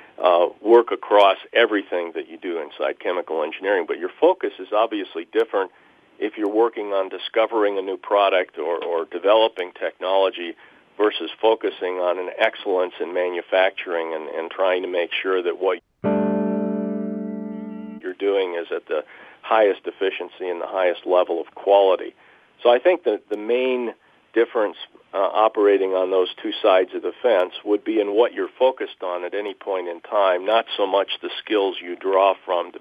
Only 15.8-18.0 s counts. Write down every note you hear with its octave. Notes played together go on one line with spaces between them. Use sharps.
G3 A3 D4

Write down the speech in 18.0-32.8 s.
you're doing is at the highest efficiency and the highest level of quality. So I think that the main difference uh, operating on those two sides of the fence would be in what you're focused on at any point in time, not so much the skills you draw from to